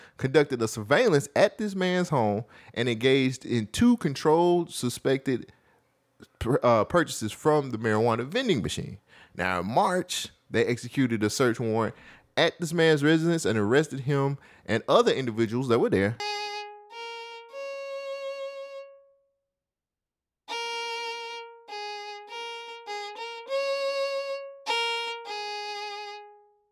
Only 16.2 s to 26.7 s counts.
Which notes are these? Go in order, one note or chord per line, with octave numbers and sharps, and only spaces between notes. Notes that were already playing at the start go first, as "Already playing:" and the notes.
Already playing: G#4
A#4
C#5
A#4
G#4
A#4
G#4
A#4
C#5
A#4
G#4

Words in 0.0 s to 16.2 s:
conducted a surveillance at this man's home and engaged in two controlled suspected uh, purchases from the marijuana vending machine. Now, in March, they executed a search warrant at this man's residence and arrested him and other individuals that were there.